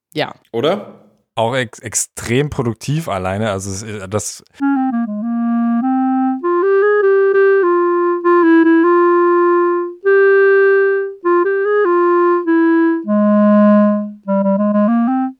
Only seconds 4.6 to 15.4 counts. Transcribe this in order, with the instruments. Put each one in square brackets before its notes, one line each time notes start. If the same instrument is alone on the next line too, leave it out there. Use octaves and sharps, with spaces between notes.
[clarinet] C#4
C4
A#3
G#3
A#3
C4
F4
G4
G#4
G4
G4
F4
F4
E4
E4
F4
G4
F4
G4
G#4
F4
E4
G#3
G3
G3
G#3
G#3
A#3
C4